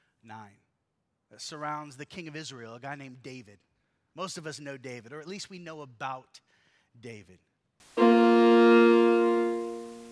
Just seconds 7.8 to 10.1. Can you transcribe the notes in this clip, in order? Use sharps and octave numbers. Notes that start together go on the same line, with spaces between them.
A#3 F4